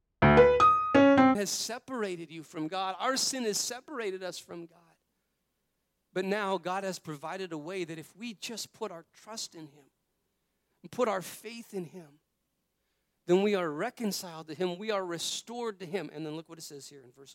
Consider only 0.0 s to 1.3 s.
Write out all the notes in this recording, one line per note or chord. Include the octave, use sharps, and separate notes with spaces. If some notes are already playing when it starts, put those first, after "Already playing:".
D2
B4
D#6
C#4
C4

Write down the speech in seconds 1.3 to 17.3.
has separated you from God. Our sin has separated us from God. But now God has provided a way that if we just put our trust in Him and put our faith in Him, then we are reconciled to Him. We are restored to Him. And then look what it says here in verse